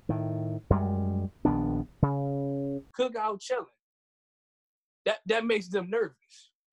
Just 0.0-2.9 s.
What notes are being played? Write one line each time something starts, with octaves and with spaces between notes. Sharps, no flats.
A2 D#3
F#2 G3 G#3
A#1 D#3 B3 D4
C#3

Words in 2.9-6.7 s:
cookout chilling. That that makes them nervous.